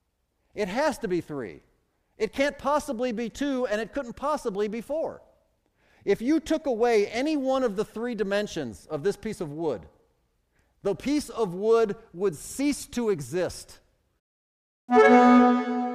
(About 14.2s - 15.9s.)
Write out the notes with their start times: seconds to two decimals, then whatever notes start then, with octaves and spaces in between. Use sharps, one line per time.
14.91 B3
14.97 A4
15.03 C#5
15.09 B3